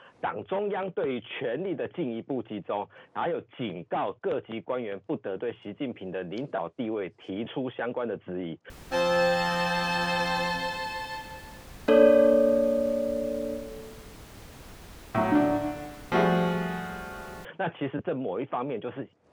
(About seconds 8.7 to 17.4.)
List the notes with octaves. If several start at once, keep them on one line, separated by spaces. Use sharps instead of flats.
F3 C4 C5 A5
A#3 D4 A4 C#5 D5
A2 F#3
D3 D4
F3 G3 A3 F#4 G#4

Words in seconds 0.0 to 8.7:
党中央对于权力的进一步集中，还有警告各级官员不得对习近平的领导地位提出相关的质疑。